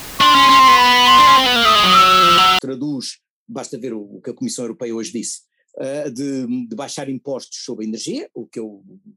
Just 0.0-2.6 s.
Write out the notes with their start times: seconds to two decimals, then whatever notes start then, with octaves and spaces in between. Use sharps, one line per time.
0.21 D4 C6
0.35 C#4
0.49 C#4
0.59 C4
0.68 B3
0.78 B5
1.07 C6
1.18 D4
1.27 C#4
1.36 C4
1.46 B3
1.56 A#3
1.65 A3 D#6
1.75 G#3
1.84 F#3
1.94 E6
2.23 F3
2.38 F#3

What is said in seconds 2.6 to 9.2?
traduz, basta ver o, que a Comissão Europeia hoje disse, uh, de, de, baixar impostos sobre a energia, o que eu